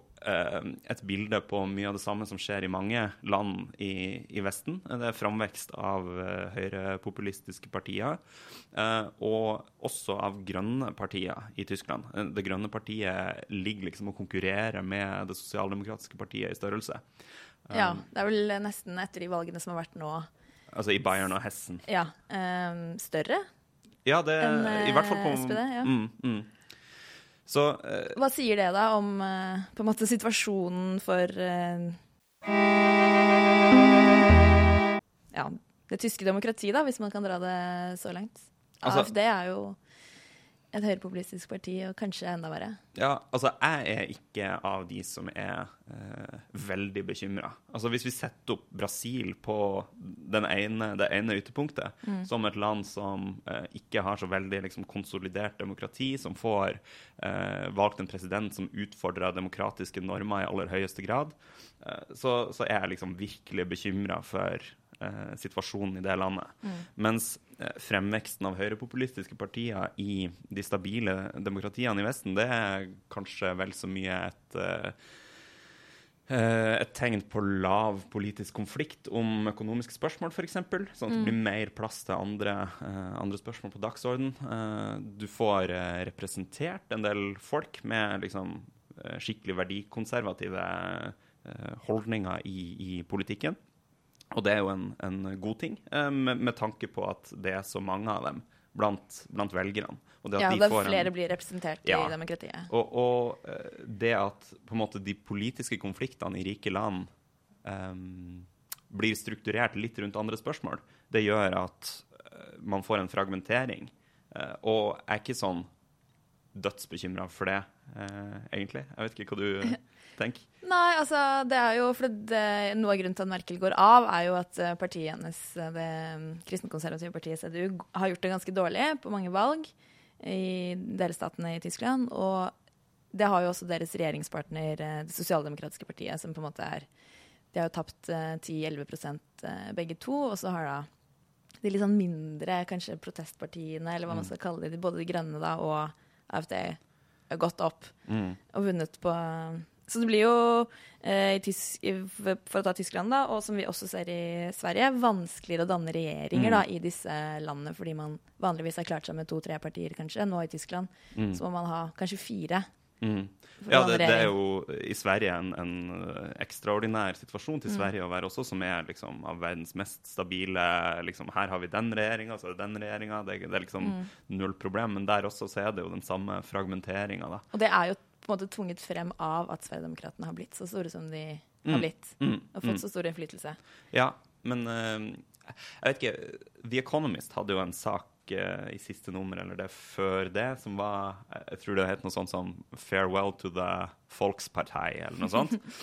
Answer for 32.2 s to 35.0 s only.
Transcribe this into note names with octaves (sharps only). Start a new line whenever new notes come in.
G#3 E4 G4
C4
E2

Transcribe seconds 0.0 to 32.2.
eh, et bilde på mye av det samme som skjer i mange land i, i Vesten. Det er framvekst av eh, høyrepopulistiske partier, eh, og også av grønne partier i Tyskland. Det grønne partiet ligger liksom og konkurrerer med det sosialdemokratiske partiet i størrelse. Ja, det er vel nesten etter de valgene som har vært nå, Altså i Bayern og Hessen. ja, større Ja, det enn i hvert fall på SPD. Ja. Mm, mm. Så eh, Hva sier det da om eh, på en måte situasjonen for eh,